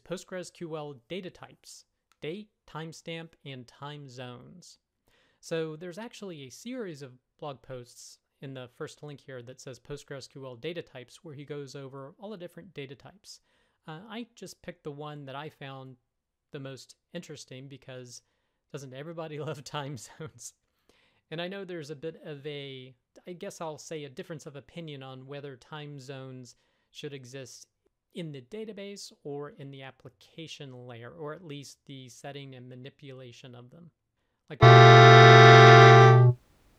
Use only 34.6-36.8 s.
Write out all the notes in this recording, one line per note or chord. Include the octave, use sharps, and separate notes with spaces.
B2 A3 F4 G4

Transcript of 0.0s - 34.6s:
PostgreSQL data types, date, timestamp, and time zones. So there's actually a series of blog posts in the first link here that says PostgreSQL data types, where he goes over all the different data types. Uh, I just picked the one that I found the most interesting because doesn't everybody love time zones? And I know there's a bit of a, I guess I'll say, a difference of opinion on whether time zones should exist in the database or in the application layer, or at least the setting and manipulation of them. Like